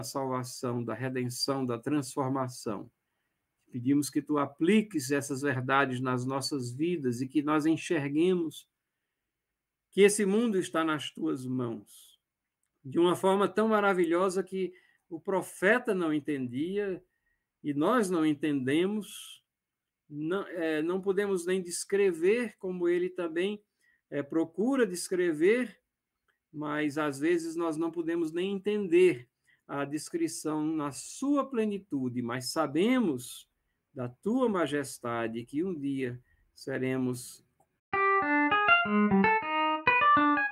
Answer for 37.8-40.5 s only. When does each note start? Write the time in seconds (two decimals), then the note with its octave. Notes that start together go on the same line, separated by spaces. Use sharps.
37.93 G4
38.22 D4
38.51 G#4
38.68 F5
38.85 G#3
39.11 G3
39.24 A4
39.42 D#4
39.87 B4
40.01 D5
40.17 D4
40.37 G#5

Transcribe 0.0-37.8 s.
salvação, da redenção, da transformação. Pedimos que tu apliques essas verdades nas nossas vidas e que nós enxerguemos que esse mundo está nas tuas mãos, de uma forma tão maravilhosa que o profeta não entendia e nós não entendemos, não, é, não podemos nem descrever como ele também é, procura descrever, mas às vezes nós não podemos nem entender a descrição na sua plenitude, mas sabemos da tua majestade que um dia seremos